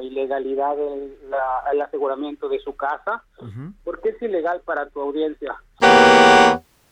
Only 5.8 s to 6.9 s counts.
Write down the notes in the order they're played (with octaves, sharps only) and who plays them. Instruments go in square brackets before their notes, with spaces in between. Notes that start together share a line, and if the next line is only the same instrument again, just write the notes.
[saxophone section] E2 A#3 B3 G4 C#5 F#5